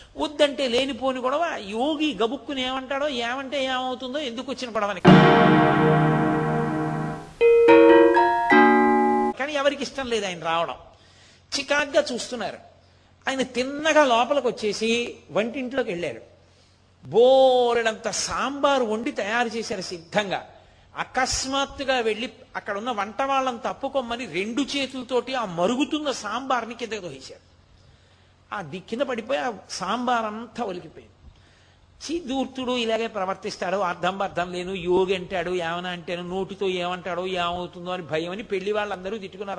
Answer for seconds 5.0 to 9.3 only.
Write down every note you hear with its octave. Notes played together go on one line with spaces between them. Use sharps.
C#2 F#2 D#3 A#3
A#4
E4 A#4 C#5 A#5
F4
F5 A#5 G#6
A#3 D4 F#4 G#5 B6